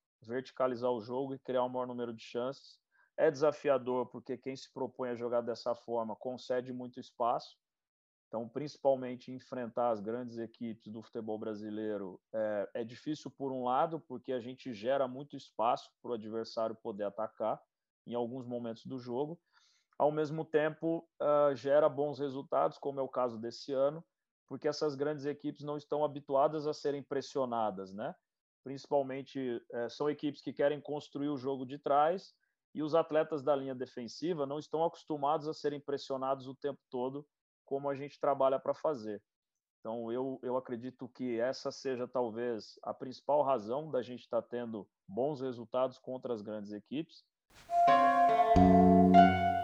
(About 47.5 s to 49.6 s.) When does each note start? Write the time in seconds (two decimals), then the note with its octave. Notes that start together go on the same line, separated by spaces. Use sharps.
47.70 F5
47.87 C4 C#5
48.29 A3
48.56 F#2
49.14 F5 F#5